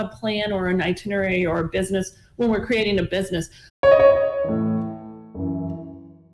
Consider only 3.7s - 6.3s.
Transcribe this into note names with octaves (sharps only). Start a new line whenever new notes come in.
C#5
D#5
C#5
A2 E3
F#2 E3